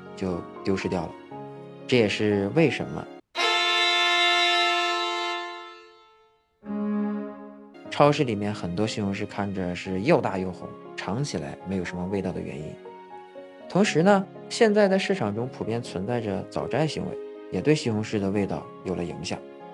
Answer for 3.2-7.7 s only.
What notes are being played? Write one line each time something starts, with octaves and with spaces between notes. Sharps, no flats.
F4 A4
G#3 C#4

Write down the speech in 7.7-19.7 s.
超市里面很多西红柿看着是又大又红，尝起来没有什么味道的原因。同时呢，现在在市场中普遍存在着早摘行为，也对西红柿的味道有了影响。